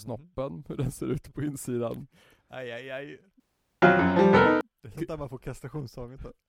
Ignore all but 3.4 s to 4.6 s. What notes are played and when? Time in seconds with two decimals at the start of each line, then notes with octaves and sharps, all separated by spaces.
3.82 F2 F#3 F5
3.99 F#2
4.16 F3 G3
4.33 F1 B3 A4 A#4
4.45 D#4